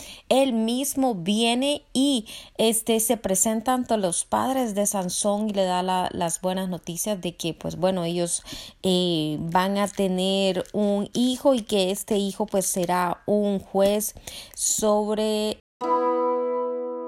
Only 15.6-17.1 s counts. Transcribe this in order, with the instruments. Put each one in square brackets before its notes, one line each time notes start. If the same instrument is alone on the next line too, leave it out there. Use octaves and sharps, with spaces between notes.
[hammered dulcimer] B3 E4